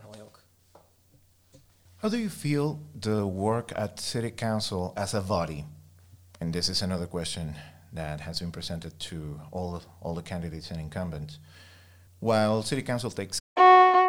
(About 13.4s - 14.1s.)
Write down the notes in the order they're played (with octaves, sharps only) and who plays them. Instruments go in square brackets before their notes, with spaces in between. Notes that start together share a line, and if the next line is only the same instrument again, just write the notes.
[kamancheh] F#4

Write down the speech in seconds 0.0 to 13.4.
Holyoke. How do you feel the work at City Council as a body? And this is another question that has been presented to all, all the candidates and incumbents. While City Council takes